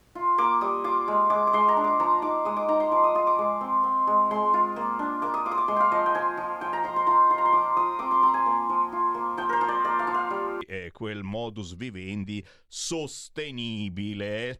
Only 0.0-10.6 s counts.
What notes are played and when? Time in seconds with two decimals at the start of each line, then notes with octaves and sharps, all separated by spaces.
0.15 F4
0.38 A#3 D6
0.61 G3 D#6
0.84 F4 D6
1.08 G#3
1.30 G#3 D6
1.47 D6
1.53 G#3 C6
1.69 A#5
1.77 D4
1.84 D6
2.00 F3 A#5
2.22 D#4 D6
2.45 G#3 D#6
2.56 D6
2.68 D#4 A#5
2.80 C6
2.92 F3 D6
3.04 D#6
3.15 F4 D#6
3.27 D6
3.38 G#3
3.61 C4
3.84 C4
4.07 G#3
4.31 G#3 C6
4.54 F4
4.76 A#3
4.99 D4
5.22 A#3 D6
5.34 D#6
5.46 F4 D6
5.52 D#6
5.58 D6
5.68 G#3 C6
5.76 F5 G5
5.92 F3 D#5
6.06 G5
6.15 F3 G#5
6.37 F3
6.61 F3 G5
6.73 A#5
6.84 F3 C6
6.96 C6
7.07 F4 A#5
7.30 F4 C6
7.38 A#5
7.45 C6
7.53 F3 D6
7.77 F3 D#6
7.99 C4 D6
8.11 C6
8.22 C4 A#5
8.34 G#5
8.46 A#3
8.69 F3
8.92 F4
9.14 A#3
9.37 F3 G5
9.49 A#4 C5
9.61 F3
9.68 D5
9.84 A#3 D5
9.99 F5
10.07 F3
10.14 F5
10.30 G3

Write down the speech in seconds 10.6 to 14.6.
eh, quel modus vivendi sostenibile.